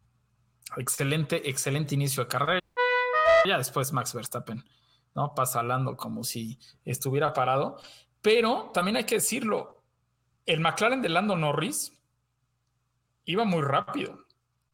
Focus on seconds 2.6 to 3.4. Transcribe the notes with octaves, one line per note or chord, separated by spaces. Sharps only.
B4
D#5
E5